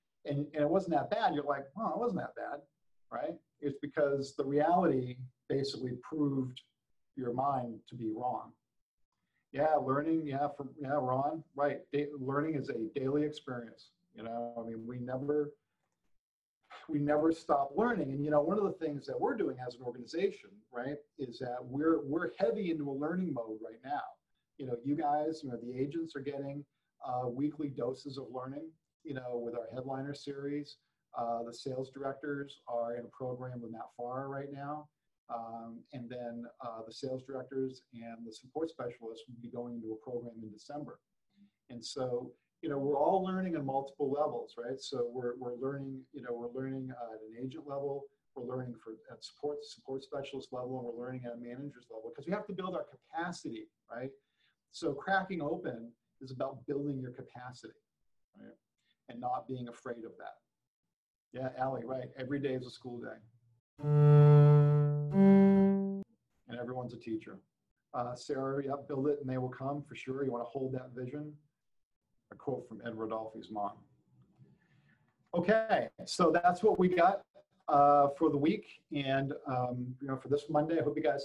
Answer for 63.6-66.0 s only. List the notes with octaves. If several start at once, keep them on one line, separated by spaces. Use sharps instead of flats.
D3
G3